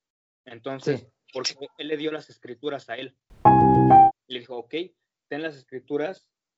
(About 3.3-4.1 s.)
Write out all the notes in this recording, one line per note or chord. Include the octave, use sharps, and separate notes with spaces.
C2 G#5
C2
C2
G5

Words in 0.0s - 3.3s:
Entonces, porque él le dio las escrituras a él.